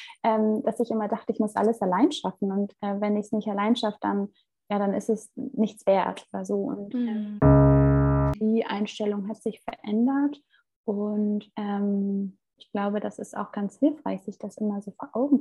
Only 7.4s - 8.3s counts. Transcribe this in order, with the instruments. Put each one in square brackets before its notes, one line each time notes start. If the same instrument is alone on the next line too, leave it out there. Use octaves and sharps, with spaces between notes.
[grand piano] C#2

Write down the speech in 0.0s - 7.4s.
ähm, dass ich immer dachte, ich muss alles allein schaffen. Und äh, wenn ich es nicht allein schaffe, dann, ja, dann ist es nichts wert oder so. Und äh, mhm.